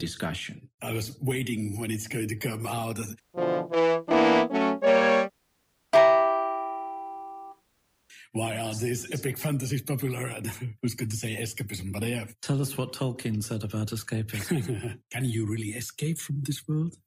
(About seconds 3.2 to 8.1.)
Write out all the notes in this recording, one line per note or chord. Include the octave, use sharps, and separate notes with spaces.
B2 D3 E3 F3
E3
E3 A#3 B3 D4 E4
F#3 A3 C#4
G3 A#3 C#5
E4 G4 A#5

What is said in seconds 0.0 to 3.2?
discussion? I was waiting when it's going to come out.